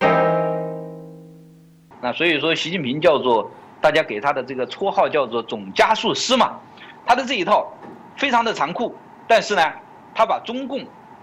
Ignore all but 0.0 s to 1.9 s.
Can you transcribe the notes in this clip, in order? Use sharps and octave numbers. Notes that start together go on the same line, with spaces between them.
E3 C4 D#4 G4 A#4 C5